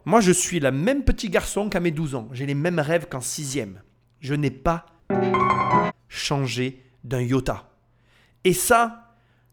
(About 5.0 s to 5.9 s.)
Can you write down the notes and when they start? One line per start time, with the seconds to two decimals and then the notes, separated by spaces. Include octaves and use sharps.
5.10 B2 G3
5.34 C6
5.40 C#6
5.50 C6
5.60 C6
5.71 A#2 F3 G#3 B5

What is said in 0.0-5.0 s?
Moi, je suis le même petit garçon qu'à mes 12 ans. J'ai les mêmes rêves qu'en sixième. Je n'ai pas